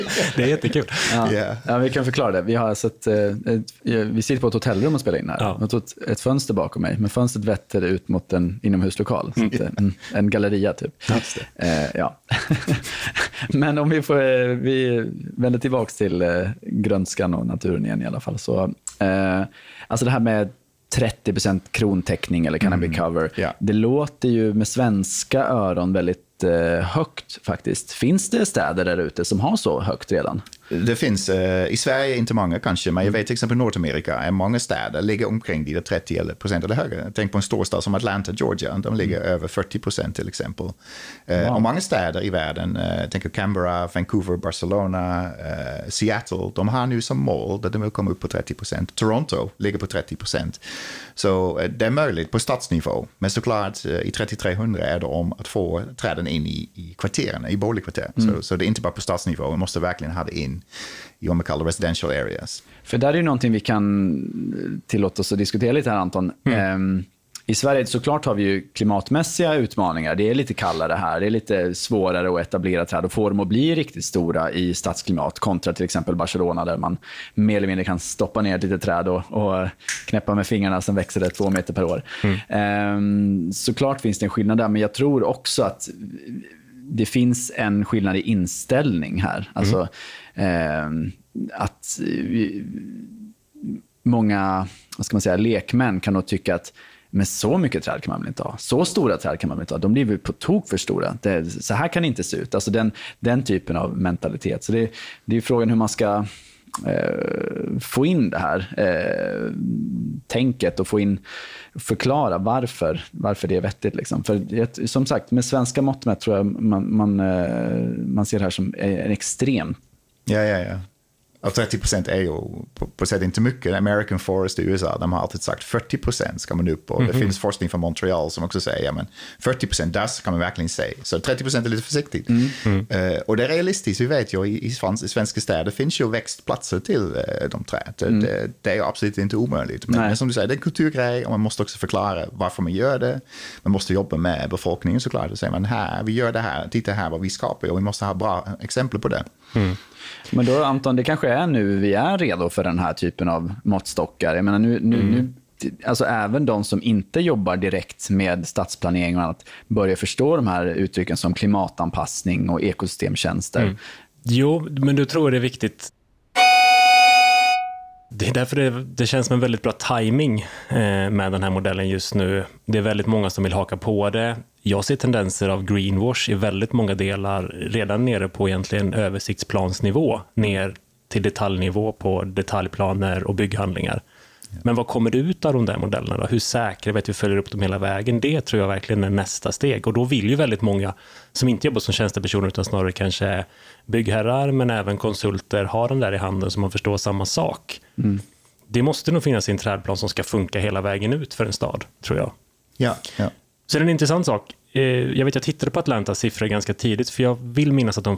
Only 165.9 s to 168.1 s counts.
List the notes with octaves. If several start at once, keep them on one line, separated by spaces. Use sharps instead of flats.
F#5 D#6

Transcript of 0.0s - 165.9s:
det är jättekul. Ja. Yeah. ja, vi kan förklara det. Vi, har alltså ett, ett, vi sitter på ett hotellrum och spelar in här. Ja. Jag har ett, ett fönster bakom mig, men fönstret vetter ut mot en inomhuslokal. Mm. Så en, en galleria typ. Eh, ja. men om vi, får, eh, vi vänder tillbaka till eh, grönskan och naturen igen i alla fall. Så, eh, alltså det här med 30% krontäckning eller canopy mm. cover. Yeah. Det låter ju med svenska öron väldigt eh, högt faktiskt. Finns det städer där ute som har så högt redan? Det finns, eh, i Sverige inte många kanske, men jag vet till exempel Nordamerika, är många städer ligger omkring de 30 eller procent eller högre. Tänk på en storstad som Atlanta, Georgia, de ligger mm. över 40 procent till exempel. Eh, wow. Och många städer i världen, eh, tänk Canberra, Vancouver, Barcelona, eh, Seattle, de har nu som mål att de vill komma upp på 30 procent. Toronto ligger på 30 procent. Så eh, det är möjligt på stadsnivå, men såklart eh, i 3300 är det om att få träden in i, i kvarteren, i boligkvarter. Mm. Så, så det är inte bara på stadsnivå, man måste verkligen ha det in i vad man kallar residential areas. För där är ju någonting vi kan tillåta oss att diskutera lite här, Anton. Mm. I Sverige såklart har vi ju klimatmässiga utmaningar. Det är lite kallare här. Det är lite svårare att etablera träd och få dem att bli riktigt stora i stadsklimat kontra till exempel Barcelona där man mer eller mindre kan stoppa ner ett litet träd och, och knäppa med fingrarna, sen växer det två meter per år. Mm. Um, såklart finns det en skillnad där, men jag tror också att det finns en skillnad i inställning här. Alltså eh, att vi, många vad ska man säga, lekmän kan nog tycka att men så mycket träd kan man väl inte ha? Så stora träd kan man väl inte ha? De blir väl på tok för stora. Det, så här kan det inte se ut. Alltså den, den typen av mentalitet. Så det, det är frågan hur man ska eh, få in det här eh, tänket och få in, förklara varför, varför det är vettigt. Liksom. För som sagt, med svenska mått mätt tror jag man, man, eh, man ser det här som en extrem Ja, ja, ja. Och 30 procent är ju på, på sätt inte mycket. American Forest i USA, de har alltid sagt 40 procent ska man upp på. Mm -hmm. Det mhm. finns forskning från Montreal som också säger, ja 40 procent, där kan man verkligen säga. Så 30 procent är lite försiktigt. Mm. Uh, och det är realistiskt, vi vet ju i, i, i svenska städer finns ju växtplatser till uh, de träd. Mm. Det, det, är ju absolut inte omöjligt. Men, men, som du säger, det är en kulturgrej och man måste också förklara varför man gör det. Man måste jobba med befolkningen såklart och säga, man här, vi gör det här, titta här vad vi skapar och vi måste ha bra exempel på det. Mm. Men då Anton, det kanske är nu vi är redo för den här typen av måttstockar. Jag menar, nu, nu, mm. nu alltså även de som inte jobbar direkt med stadsplanering och annat börjar förstå de här uttrycken som klimatanpassning och ekosystemtjänster. Mm. Jo, men du tror det är viktigt.